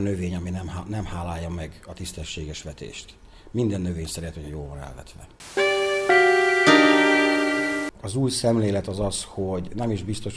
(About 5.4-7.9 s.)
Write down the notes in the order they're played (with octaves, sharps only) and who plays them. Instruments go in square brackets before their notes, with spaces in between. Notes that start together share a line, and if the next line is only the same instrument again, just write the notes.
[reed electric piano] G4 [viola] D5
[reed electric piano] F#4 F5 [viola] G4 [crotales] F6 B6
[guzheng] D4 D#4 A#4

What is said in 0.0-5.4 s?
növény, ami nem, nem hálálja meg a tisztességes vetést. Minden növény szeret, hogy jó van elvetve.